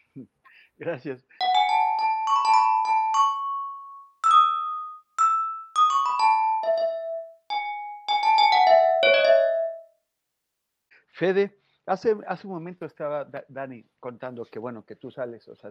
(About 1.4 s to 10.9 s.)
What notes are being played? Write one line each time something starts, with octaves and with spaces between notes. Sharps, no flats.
F#5
G#5
A5
A5
C#6
B5
A5
B5
A5
C#6
E6
D#6
E6
D#6
C#6
B5
A5
E5
E5
G#5
G#5
A5
G#5
F#5
E5
C#5
D#5
E5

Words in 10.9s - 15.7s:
Fede, hace, hace un momento estaba Dani contando que, bueno, que tú sales, o sea,